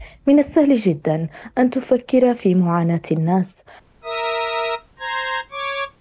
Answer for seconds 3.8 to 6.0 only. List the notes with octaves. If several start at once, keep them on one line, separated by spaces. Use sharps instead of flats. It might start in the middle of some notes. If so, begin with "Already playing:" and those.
A#4 E5 D#6
C5 A#5 G#6
C#5 C#6 D6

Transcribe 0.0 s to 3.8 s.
من السهل جدا أن تفكر في معاناة الناس